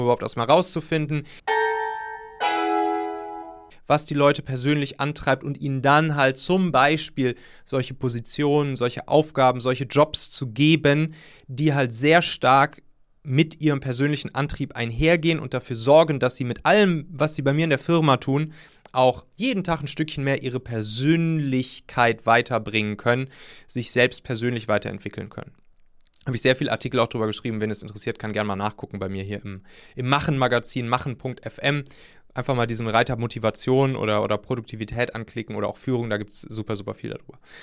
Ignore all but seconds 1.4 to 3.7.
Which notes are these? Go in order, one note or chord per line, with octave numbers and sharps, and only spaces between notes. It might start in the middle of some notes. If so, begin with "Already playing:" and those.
A4 G5 A#5
E4 G#4 B4 F#5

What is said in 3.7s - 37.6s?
was die Leute persönlich antreibt und ihnen dann halt zum Beispiel solche Positionen, solche Aufgaben, solche Jobs zu geben, die halt sehr stark mit ihrem persönlichen Antrieb einhergehen und dafür sorgen, dass sie mit allem, was sie bei mir in der Firma tun, auch jeden Tag ein Stückchen mehr ihre Persönlichkeit weiterbringen können, sich selbst persönlich weiterentwickeln können. Habe ich sehr viele Artikel auch darüber geschrieben. Wenn es interessiert, kann gerne mal nachgucken bei mir hier im, im Machen-Magazin, machen.fm. Einfach mal diesen Reiter Motivation oder, oder Produktivität anklicken oder auch Führung, da gibt es super, super viel darüber.